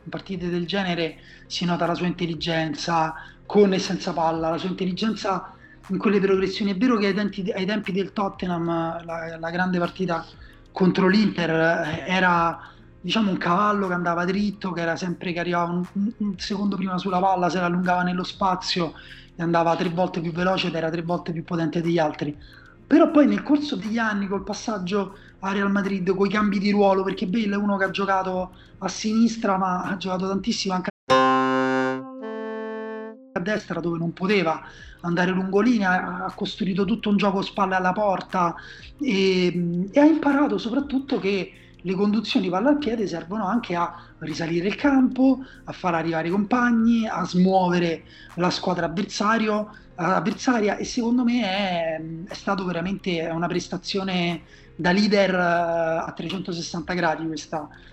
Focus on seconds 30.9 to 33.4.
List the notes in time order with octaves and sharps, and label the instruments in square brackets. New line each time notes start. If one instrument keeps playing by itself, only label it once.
[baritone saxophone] C3 [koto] C4
[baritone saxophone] A3